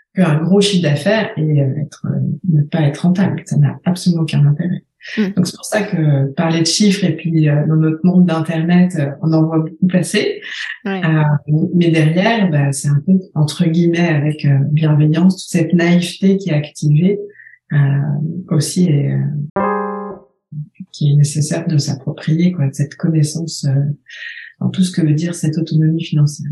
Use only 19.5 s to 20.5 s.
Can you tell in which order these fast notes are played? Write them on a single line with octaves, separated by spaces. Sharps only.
G3 C5 G#4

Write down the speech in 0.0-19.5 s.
qu'un gros chiffre d'affaires et euh, être, euh, ne pas être rentable. Ça n'a absolument aucun intérêt. Mm. Donc c'est pour ça que parler de chiffres et puis dans notre monde d'internet, on en voit beaucoup passer. mais derrière, bah, c'est un peu entre guillemets avec bienveillance toute cette naïveté qui est activée aussi et